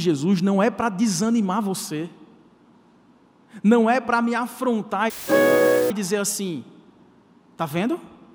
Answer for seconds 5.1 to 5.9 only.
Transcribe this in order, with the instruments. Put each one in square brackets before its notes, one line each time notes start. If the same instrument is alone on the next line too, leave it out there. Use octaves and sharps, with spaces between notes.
[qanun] B2 G#3 D#4 [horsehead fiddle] C#5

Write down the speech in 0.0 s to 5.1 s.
Jesus não é para desanimar você, não é para me afrontar